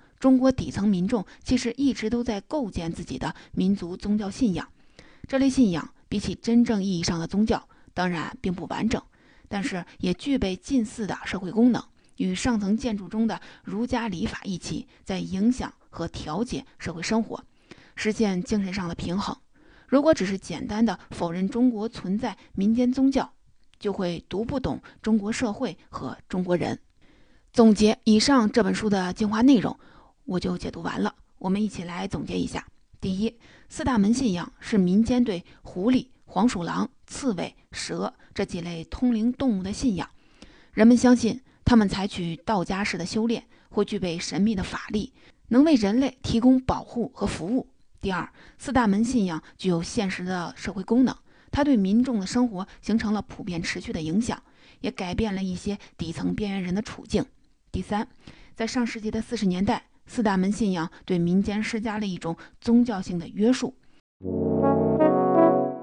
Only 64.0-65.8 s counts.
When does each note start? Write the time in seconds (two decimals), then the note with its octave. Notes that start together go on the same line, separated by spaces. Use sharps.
64.23 F#2 D#3 A3
64.60 C#4
64.97 C#3 F#3 B3 D#4
65.35 E4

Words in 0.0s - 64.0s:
中国底层民众其实一直都在构建自己的民族宗教信仰。这类信仰比起真正意义上的宗教，当然并不完整。但是也具备近似的社会功能，与上层建筑中的儒家礼法一起，在影响和调节社会生活，实现精神上的平衡。如果只是简单的否认中国存在民间宗教，就会读不懂中国社会和中国人。总结以上这本书的精华内容，我就解读完了。我们一起来总结一下：第一，四大门信仰是民间对狐狸。黄鼠狼、刺猬、蛇这几类通灵动物的信仰，人们相信他们采取道家式的修炼，会具备神秘的法力，能为人类提供保护和服务。第二，四大门信仰具有现实的社会功能，它对民众的生活形成了普遍持续的影响，也改变了一些底层边缘人的处境。第三，在上世纪的四十年代，四大门信仰对民间施加了一种宗教性的约束。